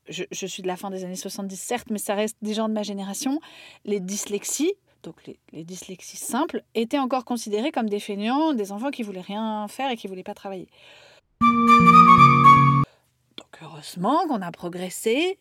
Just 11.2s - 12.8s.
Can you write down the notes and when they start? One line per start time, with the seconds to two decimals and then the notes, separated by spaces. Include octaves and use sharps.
11.41 A#3 D6
11.68 D6
11.80 F3
11.86 D6
11.93 D#6
12.07 C#6
12.18 C#3 D6
12.44 C#6
12.56 C#3